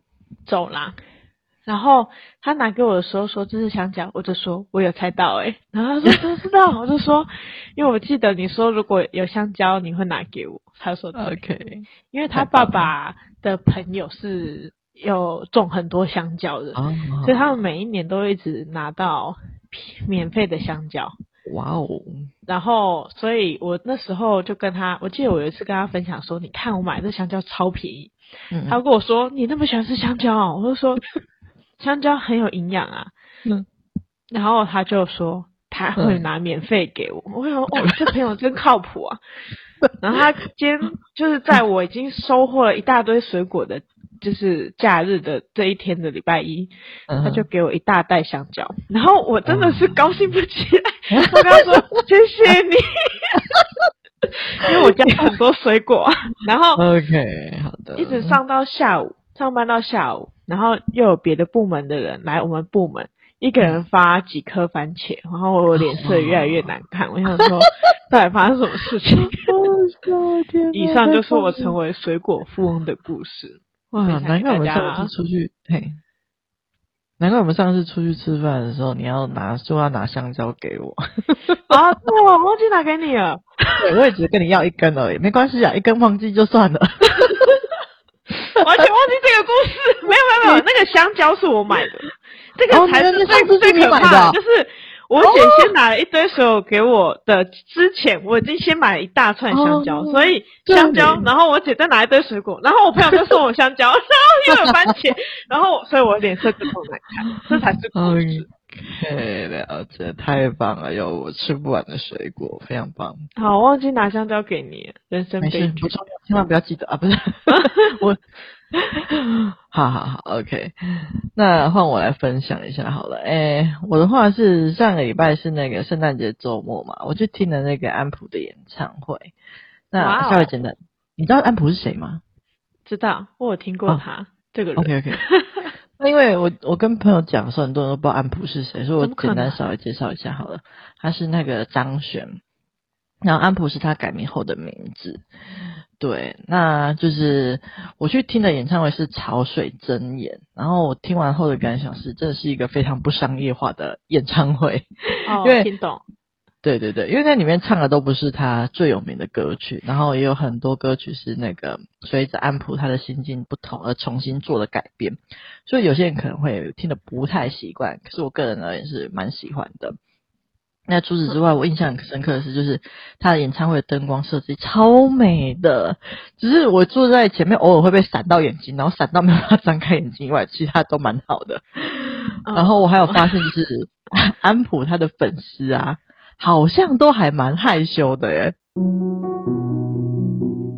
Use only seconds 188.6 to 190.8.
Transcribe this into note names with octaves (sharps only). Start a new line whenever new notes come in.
F#3
F#4
F#4
B2
D#4
B2
F#3
B2